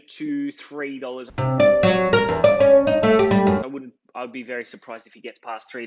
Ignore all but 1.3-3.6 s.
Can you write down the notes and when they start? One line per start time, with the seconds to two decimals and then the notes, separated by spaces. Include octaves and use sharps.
1.38 C3
1.60 D5
1.83 F#3
2.13 A#4
2.29 E2
2.44 D5
2.60 C#4
2.87 D#4
3.03 A3
3.19 G4
3.31 G3
3.47 F#2